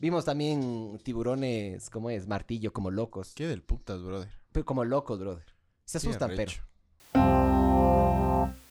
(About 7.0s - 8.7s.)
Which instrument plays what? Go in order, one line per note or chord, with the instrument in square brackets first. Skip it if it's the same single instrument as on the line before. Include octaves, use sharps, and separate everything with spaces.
[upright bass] C2 F2 [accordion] C3 F3 [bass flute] G3 [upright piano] C4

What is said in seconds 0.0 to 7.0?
Vimos también tiburones, ¿cómo es? Martillo, como locos. Qué del putas, brother. Pero como locos, brother. Se asustan, pero.